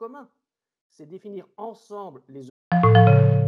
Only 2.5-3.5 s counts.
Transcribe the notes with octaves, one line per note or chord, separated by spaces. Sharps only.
F3
A2
F3
C#3